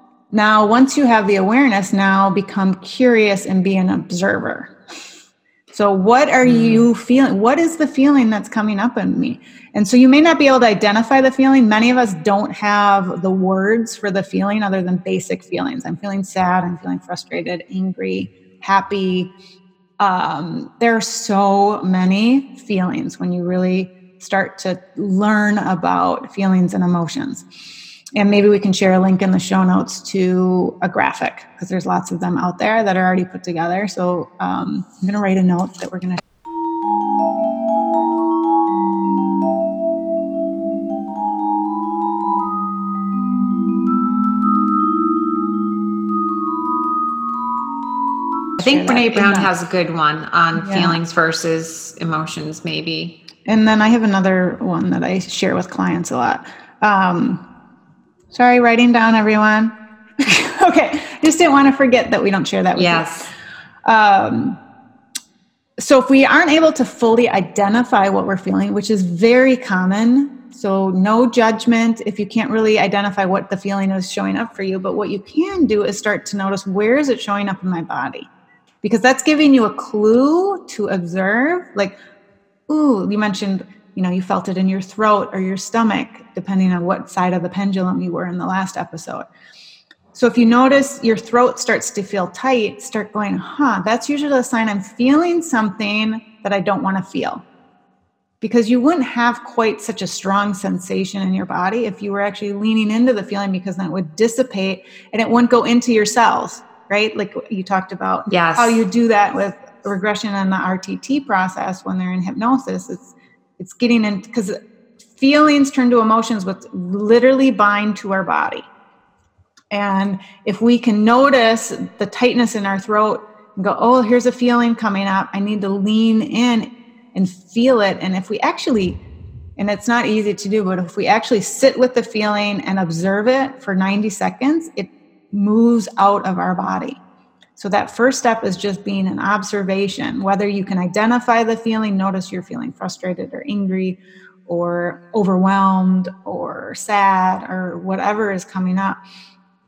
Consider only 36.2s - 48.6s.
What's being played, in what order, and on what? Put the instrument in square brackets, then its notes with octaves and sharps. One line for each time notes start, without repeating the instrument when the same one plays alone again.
[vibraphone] E4 A#5
E4 A#5
G#3 G#5
C#4 G5
A#3 E5
A#3 G5
A#3
G#5
E4
E4 A#5
E4
C#6
E4
G#5
E4
G3 A#5
G3
A#5
C#4
G5
E4
A#3 E5
C#4
E4
G3
C#4
E4
G#3
C#4
G#3 G5
D#4 A#5
G#5
D#4
A#5
G#3
E4 B5
E4 G#5
E4 A#5
G3 B5
G3 D#6
G3
G3
G3
B3
G#3
E4
B3
G#3 E6
G#3
G#3 E6
D#4 D#6
E6
A#3
D#6
E4
A#3
E4
G#3
E4
G#3
E4
D#4 D#6
A#3 C#6
A#3 B5
A#3 D#6
A#3 D#6
A#3
C#6
A#3
C#6
B5
A#3
C#4 A#5
A#3
B5
C#4
C#6
E4
D#4 E6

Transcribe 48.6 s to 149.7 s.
I think Brene Brown has a good one on yeah. feelings versus emotions, maybe. And then I have another one that I share with clients a lot. Um, sorry, writing down everyone. okay, just didn't want to forget that we don't share that with yes. you. Um, so if we aren't able to fully identify what we're feeling, which is very common so, no judgment if you can't really identify what the feeling is showing up for you. But what you can do is start to notice where is it showing up in my body? Because that's giving you a clue to observe. Like, ooh, you mentioned, you know, you felt it in your throat or your stomach, depending on what side of the pendulum you were in the last episode. So if you notice your throat starts to feel tight, start going, huh, that's usually a sign I'm feeling something that I don't want to feel. Because you wouldn't have quite such a strong sensation in your body if you were actually leaning into the feeling because then it would dissipate and it wouldn't go into your cells right? Like you talked about yes. how you do that with regression and the rtt process when they're in hypnosis it's it's getting in because feelings turn to emotions which literally bind to our body And if we can notice the tightness in our throat and go, oh, here's a feeling coming up, I need to lean in and feel it. And if we actually, and it's not easy to do, but if we actually sit with the feeling and observe it for 90 seconds, it moves out of our body. So that first step is just being an observation, whether you can identify the feeling, notice you're feeling frustrated or angry or overwhelmed or sad or whatever is coming up.